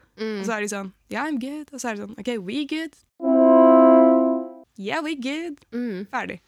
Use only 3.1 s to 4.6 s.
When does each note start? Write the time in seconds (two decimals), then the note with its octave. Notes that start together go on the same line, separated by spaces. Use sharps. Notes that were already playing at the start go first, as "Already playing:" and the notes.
3.23 C4 E4 F4